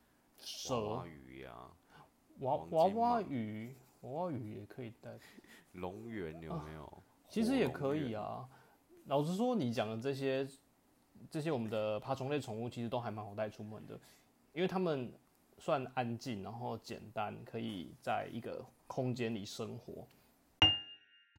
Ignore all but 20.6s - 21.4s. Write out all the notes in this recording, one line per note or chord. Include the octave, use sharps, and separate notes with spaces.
F7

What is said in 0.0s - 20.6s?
蛇、娃鱼啊、娃黄金娃娃鱼，娃娃鱼也可以带。龙源有没有？哦其实也可。以啊。老实说，你讲的这些这些我们的爬虫类宠物，其实都还蛮好带出门的，因为它们算安静，然后简单，可以在一个空间里生活。